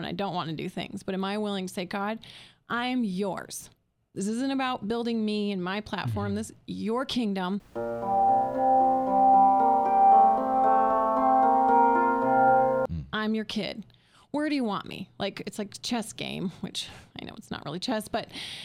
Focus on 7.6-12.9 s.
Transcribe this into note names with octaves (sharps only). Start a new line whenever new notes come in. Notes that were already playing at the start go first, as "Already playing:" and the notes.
A#2
G3
C3
C3
F3
G3
G3
A#3
G4
A3
C4
A3
A3
C4
A#3
A#3
F4
C3
C3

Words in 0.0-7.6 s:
I don't want to do things, but am I willing to say, God, I'm yours. This isn't about building me and my platform. Mm-hmm. This your kingdom.